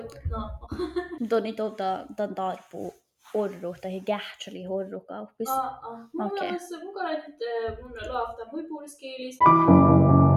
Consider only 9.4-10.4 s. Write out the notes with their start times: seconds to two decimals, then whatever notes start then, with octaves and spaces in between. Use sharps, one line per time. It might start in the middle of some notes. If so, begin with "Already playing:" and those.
9.41 B5
9.46 E3 D6
9.68 F#1
9.88 F#1
10.09 F#2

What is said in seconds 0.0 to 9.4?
No, Toni tuota, tän taipuu orru, tai kähtseli horru kauppis. aa, aa. Mulla Okei. on se mulla nyt mun laafta huipuuliskiilis.